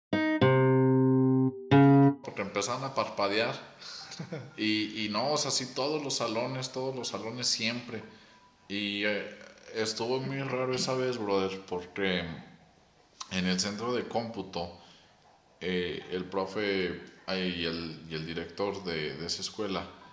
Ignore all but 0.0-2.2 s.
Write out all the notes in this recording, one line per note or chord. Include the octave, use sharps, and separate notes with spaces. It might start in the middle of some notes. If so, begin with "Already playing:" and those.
D#4
C3
C#3